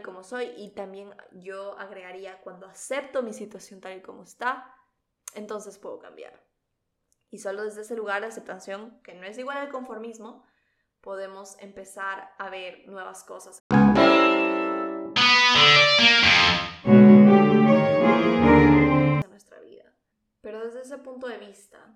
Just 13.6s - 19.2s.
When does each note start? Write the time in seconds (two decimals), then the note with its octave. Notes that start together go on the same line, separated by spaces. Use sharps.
13.71 C#2 B3 G#5
13.95 G3 A3 A#3 C4 C#4 E4
15.17 B3
15.56 D3
15.76 D5
15.99 A#3
16.23 F2
16.86 B2 D3 G#3 F#4 C#5
17.24 D3 A3 G4
17.65 D#3 C#5
17.99 E3 A#3 F4 G#4 C5
18.40 D#2 D3 D4 G#4 A#4
18.77 D3 C4 C5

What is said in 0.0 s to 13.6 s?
como soy, y también yo agregaría cuando acepto mi situación tal y como está, entonces puedo cambiar. Y solo desde ese lugar de aceptación, que no es igual al conformismo, podemos empezar a ver nuevas cosas